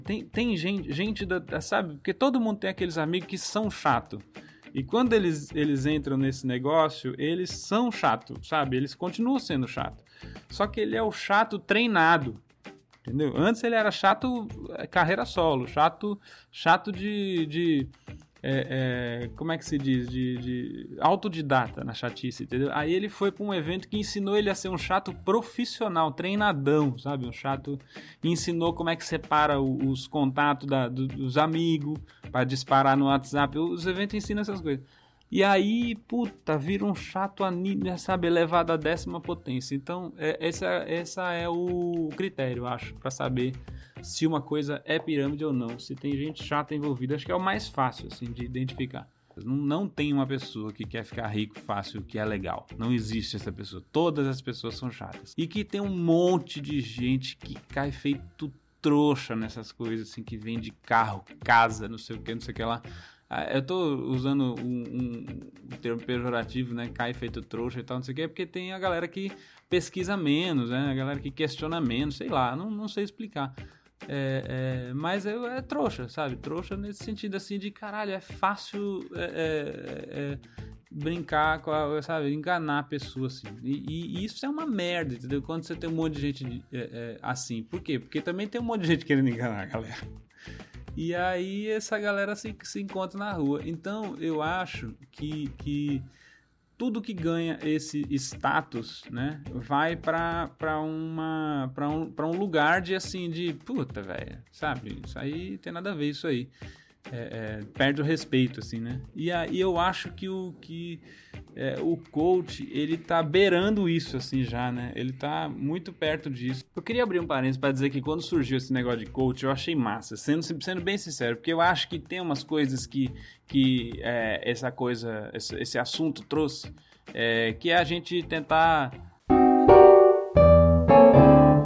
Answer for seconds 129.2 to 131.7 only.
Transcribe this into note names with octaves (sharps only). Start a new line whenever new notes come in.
C4 D#4 F#4
F#4 G4 A4 A#4 D5 F#5
E2 D5
A#3 C4 A4 C#5 G#5
D2 D3 C4 E4 G#4 D5